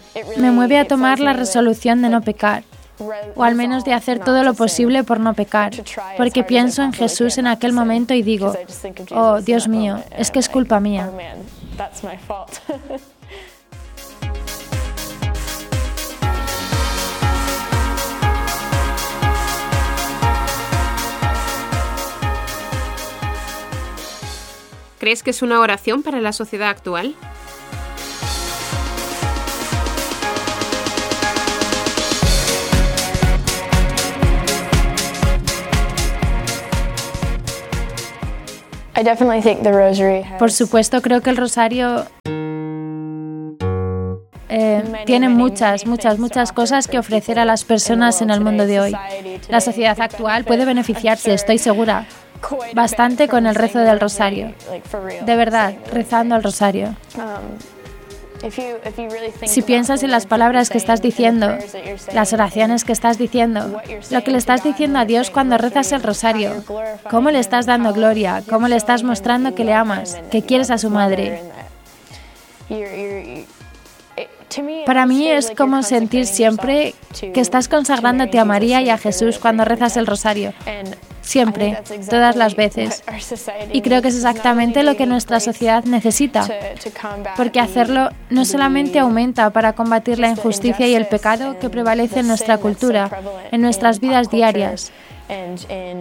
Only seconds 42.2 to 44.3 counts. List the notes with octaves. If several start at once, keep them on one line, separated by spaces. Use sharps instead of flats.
D#3
F#2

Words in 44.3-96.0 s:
eh, tiene muchas, muchas, muchas cosas que ofrecer a las personas en el mundo de hoy. La sociedad actual puede beneficiarse, estoy segura, bastante con el rezo del rosario. De verdad, rezando el rosario. Si piensas en las palabras que estás diciendo, las oraciones que estás diciendo, lo que le estás diciendo a Dios cuando rezas el rosario, cómo le estás dando gloria, cómo le estás mostrando que le amas, que quieres a su madre. Para mí es como sentir siempre que estás consagrándote a María y a Jesús cuando rezas el rosario. Siempre, todas las veces. Y creo que es exactamente lo que nuestra sociedad necesita, porque hacerlo no solamente aumenta para combatir la injusticia y el pecado que prevalece en nuestra cultura, en nuestras vidas diarias.